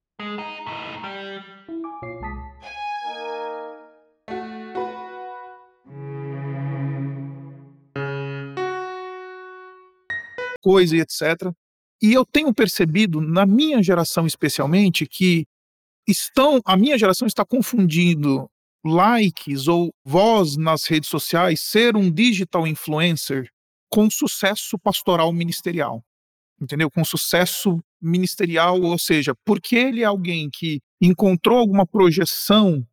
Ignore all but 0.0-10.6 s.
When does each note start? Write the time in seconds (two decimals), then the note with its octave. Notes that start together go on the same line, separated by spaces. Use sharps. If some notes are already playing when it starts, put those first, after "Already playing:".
0.20 G#3
0.39 D#4
0.66 A2 D#4
1.04 G3
1.69 E4
1.84 G#5 D6
2.02 A#2 F4 C#5 D6 C7
2.20 C2 A#2 G#3 A5 D#6 B6
2.62 G#5
3.05 A#3 D#4 A#4
4.28 A3 F#4
4.75 F#4 B4
5.87 C#3 E3
7.96 C#3
8.57 F#4
10.10 A#6
10.38 B4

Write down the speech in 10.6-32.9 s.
coisa e etc. E eu tenho percebido, na minha geração especialmente, que estão, a minha geração está confundindo likes ou voz nas redes sociais, ser um digital influencer, com sucesso pastoral ministerial entendeu? Com sucesso ministerial, ou seja, porque ele é alguém que encontrou alguma projeção